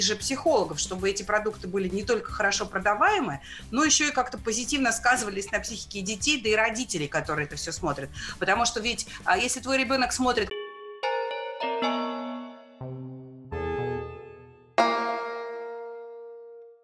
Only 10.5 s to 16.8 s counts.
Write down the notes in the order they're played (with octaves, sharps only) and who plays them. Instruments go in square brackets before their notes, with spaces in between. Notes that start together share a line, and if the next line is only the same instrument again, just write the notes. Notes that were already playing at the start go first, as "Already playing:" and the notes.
[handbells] G#4
A#4 C5 G#5 A#5 F#6 A6
C#5
C4 A#4 D5 E5 A#5
B3 C#5 D#5 G#5 A5 C#6
[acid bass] C3
[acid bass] E2 [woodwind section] G#4 A4 A5
[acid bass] B2
[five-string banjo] A#3 F5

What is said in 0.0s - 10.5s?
же психологов, чтобы эти продукты были не только хорошо продаваемы, но еще и как-то позитивно сказывались на психике детей, да и родителей, которые это все смотрят. Потому что ведь, а, если твой ребенок смотрит